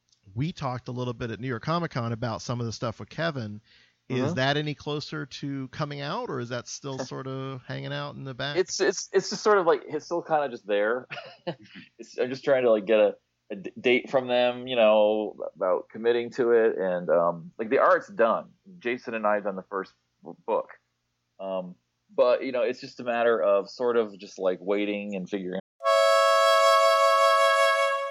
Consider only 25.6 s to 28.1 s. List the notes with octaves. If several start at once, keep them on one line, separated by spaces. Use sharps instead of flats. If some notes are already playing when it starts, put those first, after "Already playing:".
C#5 E5